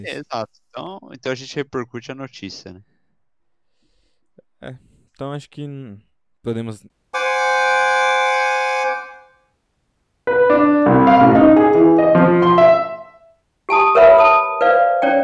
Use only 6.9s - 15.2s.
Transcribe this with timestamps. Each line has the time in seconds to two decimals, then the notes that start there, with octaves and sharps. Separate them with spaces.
7.14 C5 F#5 G#5 D6
10.27 B4
10.50 D4
10.86 C2
11.07 F5
11.21 A1
11.35 D#4
11.56 G#4
11.75 E3
11.98 D#5
12.15 F3
12.42 C6
12.58 E5
13.69 G4 G#5 A5 D#6
13.95 A#4 B4 C#5 E5 F#5 B5
14.18 A5 D#6
14.61 B4 C5 D5 F5
15.02 C#4 C#5 D5 G5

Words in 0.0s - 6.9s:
Sim, exato. Então, então a gente repercute a notícia, né? É, então acho que podemos.